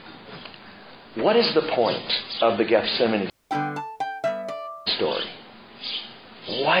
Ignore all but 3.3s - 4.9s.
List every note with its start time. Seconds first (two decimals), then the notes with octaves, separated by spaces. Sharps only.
3.51 D3 G3 B3 E4 G5
3.76 A5
4.00 G5
4.24 A2 G3 B3 E5
4.48 D5